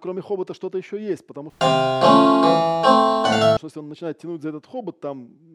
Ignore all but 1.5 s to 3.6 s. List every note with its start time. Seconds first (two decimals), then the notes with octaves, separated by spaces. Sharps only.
1.61 C3 F5
2.02 F3 A3 C#4
2.43 E3
2.84 A3 C4
3.24 A2 F#5
3.32 F5
3.41 E5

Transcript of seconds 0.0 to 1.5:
кроме хобота что-то еще есть, потому